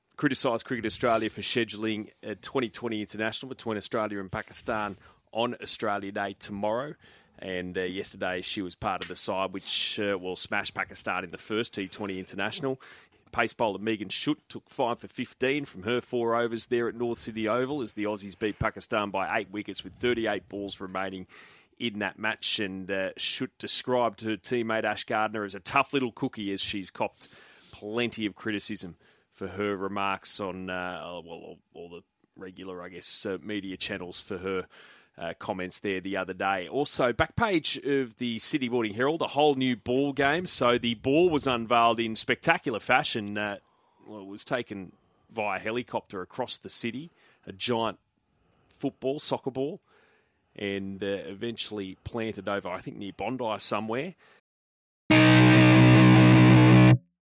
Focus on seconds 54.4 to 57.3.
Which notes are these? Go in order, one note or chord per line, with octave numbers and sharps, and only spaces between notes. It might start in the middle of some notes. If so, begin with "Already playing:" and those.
B1 D#4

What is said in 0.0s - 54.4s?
criticised Cricket Australia for scheduling a 2020 international between Australia and Pakistan on Australia Day tomorrow. And uh, yesterday she was part of the side which uh, will smash Pakistan in the first T20 international. Pace bowler Megan Schutt took five for 15 from her four overs there at North Sydney Oval as the Aussies beat Pakistan by eight wickets with 38 balls remaining in that match. And uh, Schutt described her teammate Ash Gardner as a tough little cookie as she's copped plenty of criticism for her remarks on uh, well, all, the regular, I guess, uh, media channels for her uh, comments there the other day. Also, back page of the Sydney Morning Herald, a whole new ball game. So the ball was unveiled in spectacular fashion. Uh, well, it was taken via helicopter across the city, a giant football, soccer ball, and uh, eventually planted over, I think, near Bondi somewhere.